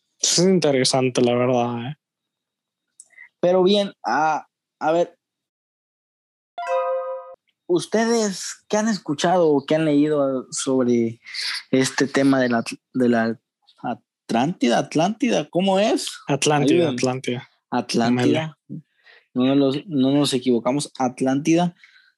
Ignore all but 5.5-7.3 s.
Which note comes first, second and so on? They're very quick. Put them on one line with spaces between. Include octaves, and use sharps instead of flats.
F5 B5 C5 D#6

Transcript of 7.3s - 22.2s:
¿ustedes qué han escuchado o qué han leído sobre este tema de la, de la Atlántida? ¿Atlántida? ¿Cómo es? Atlántida, Atlántida. Atlántida. No nos, no nos equivocamos, Atlántida.